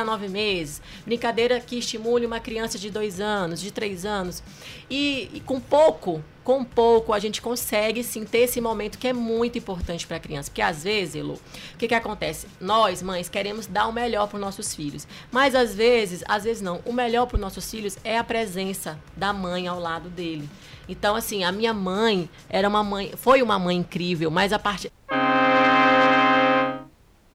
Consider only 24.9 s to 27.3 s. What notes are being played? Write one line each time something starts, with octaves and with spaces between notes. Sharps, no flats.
C#3 C4 D#4 C5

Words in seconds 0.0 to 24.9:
9 meses, brincadeira que estimule uma criança de 2 anos, de 3 anos. E, e com pouco, com pouco a gente consegue sim ter esse momento que é muito importante para a criança. Porque às vezes, Elu, o que, que acontece? Nós, mães, queremos dar o melhor para os nossos filhos. Mas às vezes, às vezes não. O melhor para os nossos filhos é a presença da mãe ao lado dele. Então, assim, a minha mãe era uma mãe, foi uma mãe incrível, mas a parte,